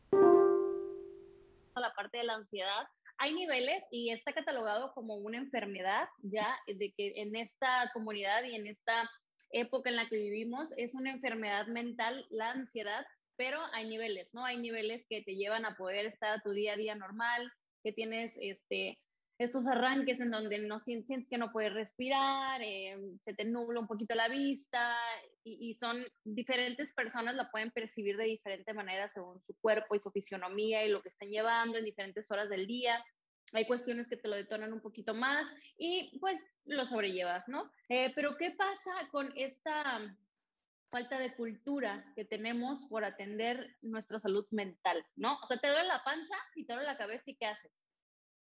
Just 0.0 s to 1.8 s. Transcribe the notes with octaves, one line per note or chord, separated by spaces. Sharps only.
G4
F4
G4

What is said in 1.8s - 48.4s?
a la parte de la ansiedad. Hay niveles y está catalogado como una enfermedad ya de que en esta comunidad y en esta época en la que vivimos es una enfermedad mental, la ansiedad, pero hay niveles, ¿no? Hay niveles que te llevan a poder estar a tu día a día normal, que tienes este, estos arranques en donde no sientes que no puedes respirar, eh, se te nubla un poquito la vista y, y, son diferentes personas la pueden percibir de diferente manera según su cuerpo y su fisionomía y lo que están llevando en diferentes horas del día. Hay cuestiones que te lo detonan un poquito más y pues lo sobrellevas, ¿no? Eh, pero ¿qué pasa con esta falta de cultura que tenemos por atender nuestra salud mental, ¿no? O sea, te duele la panza y te duele la cabeza y ¿qué haces?